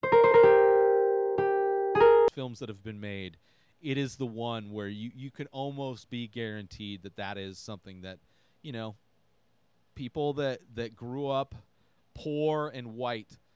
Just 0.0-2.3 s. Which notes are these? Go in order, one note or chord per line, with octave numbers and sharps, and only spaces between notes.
C5
A#4
C5
A#4
G4
G4
G#4
A#4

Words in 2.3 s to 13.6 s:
films that have been made, it is the one where you you can almost be guaranteed that that is something that you know people that that grew up poor and white